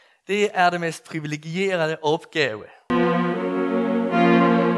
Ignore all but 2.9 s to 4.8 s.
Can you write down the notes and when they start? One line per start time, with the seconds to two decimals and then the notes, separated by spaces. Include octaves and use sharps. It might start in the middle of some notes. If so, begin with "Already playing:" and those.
Already playing: F3 B3
3.34 F#3 A#3 C#4
4.11 F3 A#3 C#4 F4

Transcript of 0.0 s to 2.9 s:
Det er det mest privilegierede opgave,